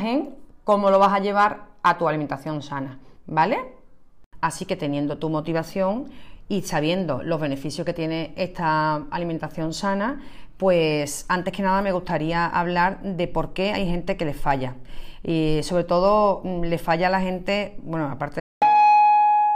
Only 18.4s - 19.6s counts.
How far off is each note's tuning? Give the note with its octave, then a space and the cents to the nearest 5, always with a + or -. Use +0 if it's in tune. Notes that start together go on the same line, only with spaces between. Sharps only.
G#5 +15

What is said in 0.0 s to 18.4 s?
en cómo lo vas a llevar a tu alimentación sana, ¿vale? Así que teniendo tu motivación y sabiendo los beneficios que tiene esta alimentación sana, pues antes que nada me gustaría hablar de por qué hay gente que le falla. Y sobre todo mm, le falla a la gente, bueno, aparte